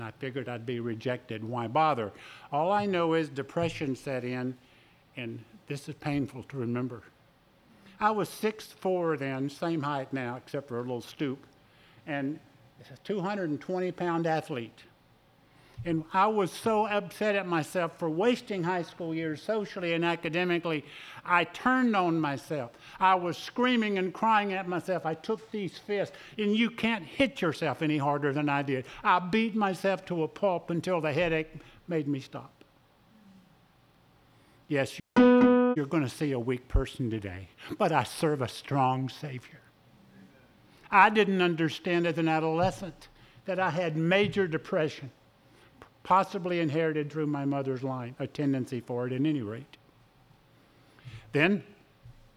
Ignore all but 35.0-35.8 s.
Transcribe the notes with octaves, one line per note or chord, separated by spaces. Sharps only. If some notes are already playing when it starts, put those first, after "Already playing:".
B3
B3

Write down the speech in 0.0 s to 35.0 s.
I figured I'd be rejected. Why bother? All I know is depression set in, and this is painful to remember. I was six 6'4 then, same height now, except for a little stoop, and a 220 pound athlete. And I was so upset at myself for wasting high school years socially and academically. I turned on myself. I was screaming and crying at myself. I took these fists, and you can't hit yourself any harder than I did. I beat myself to a pulp until the headache made me stop. Yes,